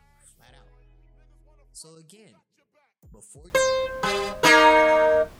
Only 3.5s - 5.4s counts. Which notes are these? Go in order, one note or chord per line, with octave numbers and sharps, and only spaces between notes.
C5
G3
A#3 D#4 A#4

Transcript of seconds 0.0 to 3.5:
Flat out. So again, before